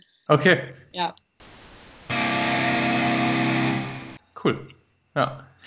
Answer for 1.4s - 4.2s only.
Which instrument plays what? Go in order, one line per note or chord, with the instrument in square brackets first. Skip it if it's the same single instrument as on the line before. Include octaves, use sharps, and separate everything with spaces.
[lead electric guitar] C2 A#3